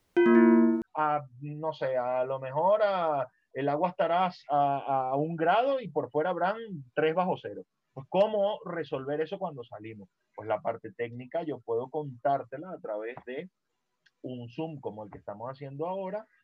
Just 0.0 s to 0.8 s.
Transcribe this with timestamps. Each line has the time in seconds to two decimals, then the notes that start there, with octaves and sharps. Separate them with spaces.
0.17 F4
0.26 A#3
0.35 E4